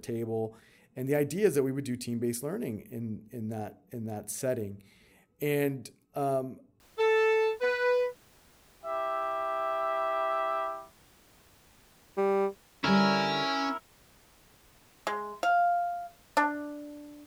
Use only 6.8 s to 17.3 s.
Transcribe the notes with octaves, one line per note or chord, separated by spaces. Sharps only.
A4
B4
E4 G4 E5
G3
D3 G3 C#4 E4 A#4 G#5
G#3
F5
D4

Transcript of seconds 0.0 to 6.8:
table. And the idea is that we would do team-based learning in, in that, in that setting. And, um,